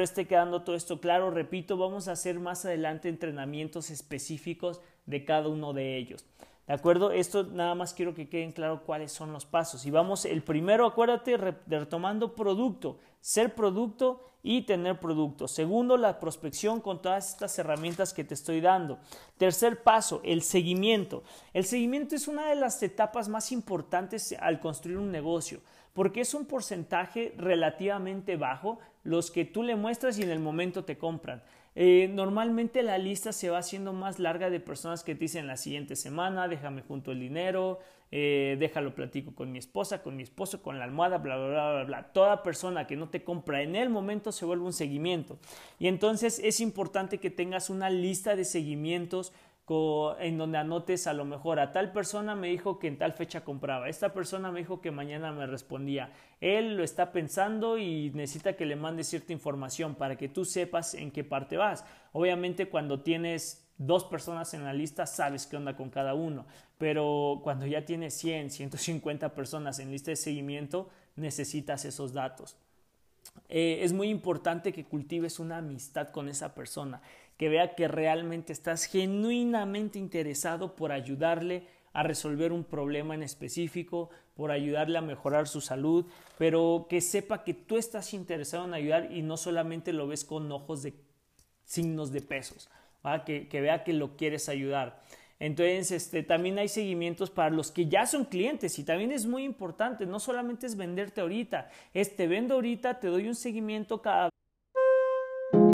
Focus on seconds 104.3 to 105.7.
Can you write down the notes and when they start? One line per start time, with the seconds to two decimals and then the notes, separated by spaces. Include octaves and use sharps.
104.76 C5
105.53 F3 G#3 A#3 G#4